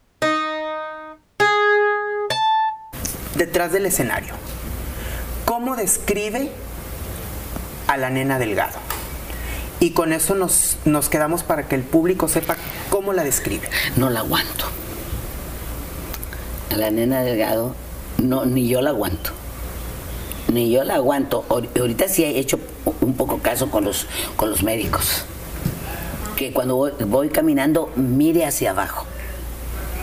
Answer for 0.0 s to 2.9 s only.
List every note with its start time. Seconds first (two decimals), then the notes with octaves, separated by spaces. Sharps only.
0.22 D#4
1.40 G#4
2.30 A5